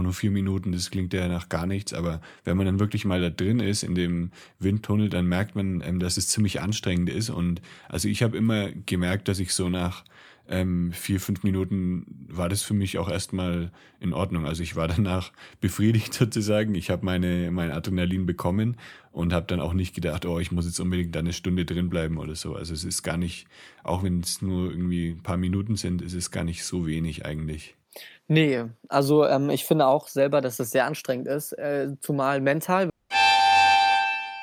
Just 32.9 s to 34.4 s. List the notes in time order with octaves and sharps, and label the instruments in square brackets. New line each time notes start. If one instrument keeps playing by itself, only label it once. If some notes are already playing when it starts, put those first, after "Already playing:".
[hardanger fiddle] G5 A5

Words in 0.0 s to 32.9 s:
nur vier Minuten, das klingt ja nach gar nichts, aber wenn man dann wirklich mal da drin ist in dem Windtunnel, dann merkt man, ähm, dass es ziemlich anstrengend ist und also ich habe immer gemerkt, dass ich so nach ähm, vier, fünf Minuten war das für mich auch erstmal in Ordnung. Also ich war danach befriedigt sozusagen. Ich habe meine mein Adrenalin bekommen und habe dann auch nicht gedacht, oh, ich muss jetzt unbedingt da eine Stunde drin bleiben oder so. Also es ist gar nicht, auch wenn es nur irgendwie ein paar Minuten sind, ist es gar nicht so wenig eigentlich. Nee, also ähm, ich finde auch selber, dass es sehr anstrengend ist, äh, zumal mental,